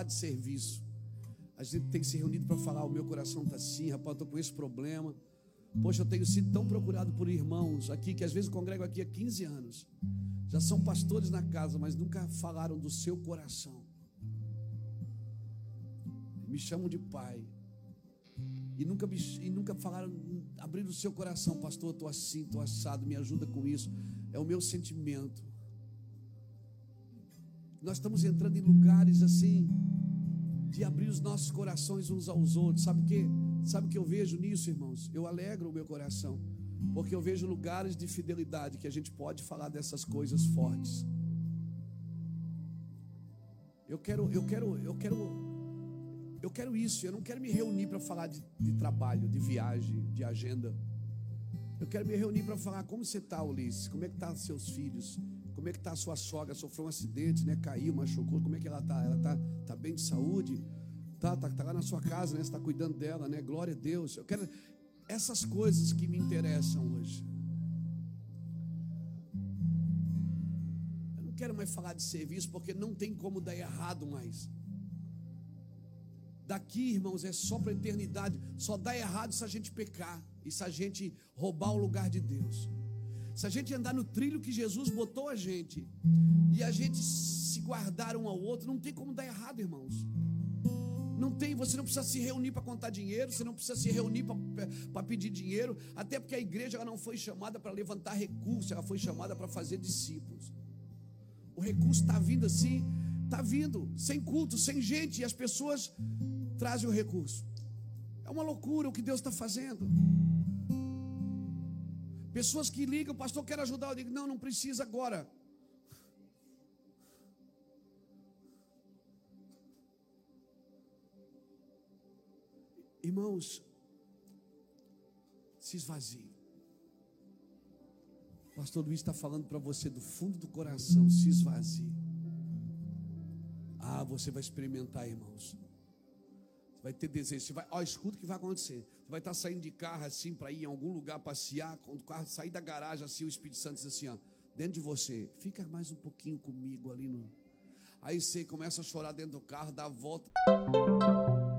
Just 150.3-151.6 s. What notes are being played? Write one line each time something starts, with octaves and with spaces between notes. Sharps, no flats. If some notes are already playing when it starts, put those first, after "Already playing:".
F#5
G3 C5 E5
C3
A4 C5
G3
C5 E5
G3
B2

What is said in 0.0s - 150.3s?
de serviço. A gente tem se reunido para falar: o meu coração está assim, rapaz, estou com esse problema. Poxa, eu tenho sido tão procurado por irmãos aqui, que às vezes congrego aqui há 15 anos. Já são pastores na casa, mas nunca falaram do seu coração. Me chamam de pai. E nunca, me, e nunca falaram, abriram o seu coração, pastor, estou assim, estou assado, me ajuda com isso. É o meu sentimento. Nós estamos entrando em lugares assim, de abrir os nossos corações uns aos outros. Sabe o que? Sabe o que eu vejo nisso, irmãos? Eu alegro o meu coração, porque eu vejo lugares de fidelidade que a gente pode falar dessas coisas fortes. Eu quero, eu quero, eu quero, eu quero isso. Eu não quero me reunir para falar de, de, trabalho, de viagem, de agenda. Eu quero me reunir para falar como você está, Ulisses, como é que estão tá seus filhos, como é que está a sua sogra, sofreu um acidente, né? Caiu, machucou, como é que ela está? Ela está tá bem de saúde? Tá, tá, tá lá na sua casa, né? Você está cuidando dela, né? Glória a Deus. Eu quero essas coisas que me interessam hoje. Eu não quero mais falar de serviço porque não tem como dar errado mais. Daqui, irmãos, é só para a eternidade. Só dá errado se a gente pecar e se a gente roubar o lugar de Deus. Se a gente andar no trilho que Jesus botou a gente e a gente se guardar um ao outro, não tem como dar errado, irmãos. Não tem, você não precisa se reunir para contar dinheiro, você não precisa se reunir para pedir dinheiro, até porque a igreja não foi chamada para levantar recursos, ela foi chamada para fazer discípulos. O recurso está vindo assim, está vindo, sem culto, sem gente, e as pessoas trazem o recurso. É uma loucura o que Deus está fazendo. Pessoas que ligam, pastor, quero ajudar. Eu digo, não, não precisa agora. Irmãos, se esvazie. O pastor Luiz está falando para você do fundo do coração, se esvazie. Ah, você vai experimentar, irmãos. Vai ter desejo. Você vai, ó, escuta o que vai acontecer. Você vai estar saindo de carro assim para ir em algum lugar passear. Quando o carro sair da garagem, assim, o Espírito Santo diz assim: ó, dentro de você, fica mais um pouquinho comigo ali no. Aí você começa a chorar dentro do carro, dá a volta,